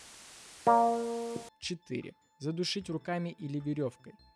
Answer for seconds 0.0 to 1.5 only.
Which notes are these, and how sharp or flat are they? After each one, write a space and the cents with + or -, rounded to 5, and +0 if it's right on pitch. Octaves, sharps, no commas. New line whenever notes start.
A#3 +0 D5 -25